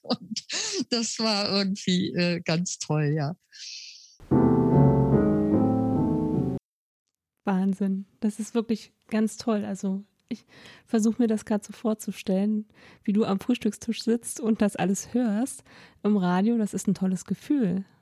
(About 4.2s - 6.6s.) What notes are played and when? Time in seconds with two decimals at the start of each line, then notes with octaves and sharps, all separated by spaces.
4.31 E1 E2 C3 E3 A3
4.70 C#2 C3 F#3 A3
5.11 F#2 D#3 G#3
5.51 A2 F#3 C4
5.93 E2 D#3 A3
6.33 C3 F#3 C#4